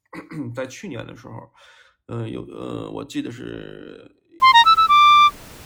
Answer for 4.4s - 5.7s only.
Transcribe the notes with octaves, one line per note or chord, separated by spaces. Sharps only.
C6
A#5
E6
E6
D6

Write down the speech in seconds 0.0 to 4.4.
在去年的时候，嗯，有呃，我记得是